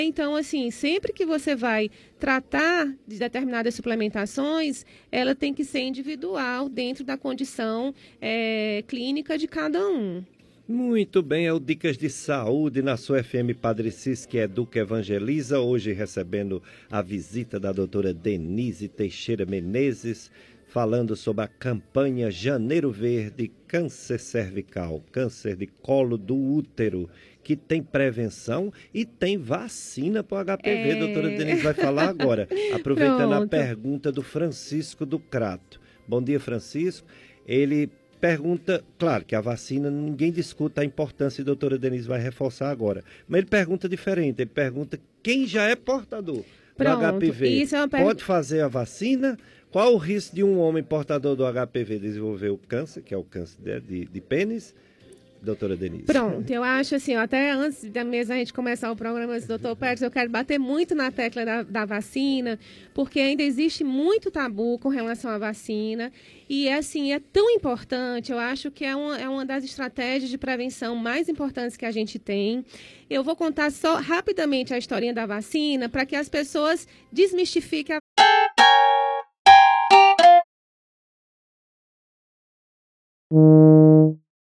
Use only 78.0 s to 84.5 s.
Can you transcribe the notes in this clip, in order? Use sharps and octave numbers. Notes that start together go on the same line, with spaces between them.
G#4 A4 G5
A#4 C#5 G5 G#5
G5 G#5 A#5 C6
G4 A#5
E4 F4
D#3